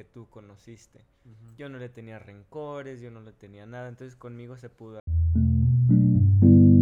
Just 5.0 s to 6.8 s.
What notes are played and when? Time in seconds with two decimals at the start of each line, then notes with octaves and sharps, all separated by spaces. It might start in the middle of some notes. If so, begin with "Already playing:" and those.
5.07 E2
5.35 B2 A3
5.62 B2
5.89 F#3 A3 D4
6.15 G2
6.42 D3 G3 B3 E4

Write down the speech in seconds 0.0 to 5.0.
tú conociste. Uh -huh. Yo no le tenía rencores, yo no le tenía nada, entonces conmigo se pudo